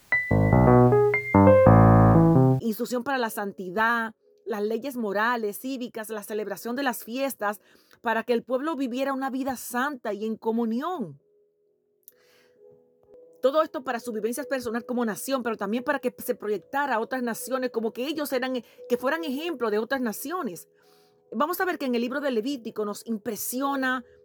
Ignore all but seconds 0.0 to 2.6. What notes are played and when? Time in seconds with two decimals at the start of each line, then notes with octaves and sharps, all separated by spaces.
0.12 B6
0.31 G#1
0.52 B1
0.67 B2
0.92 G#4
1.14 C7
1.34 G2
1.47 C5
1.66 A1
2.15 E3
2.35 C3